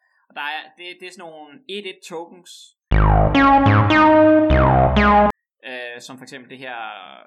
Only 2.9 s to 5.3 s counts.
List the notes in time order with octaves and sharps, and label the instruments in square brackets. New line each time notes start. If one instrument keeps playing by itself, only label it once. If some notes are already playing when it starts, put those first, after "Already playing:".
[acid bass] G#1
C#4
G#2
D#4
C2
G#3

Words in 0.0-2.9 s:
Og der er, det, det er sådan nogle 1-1 tokens,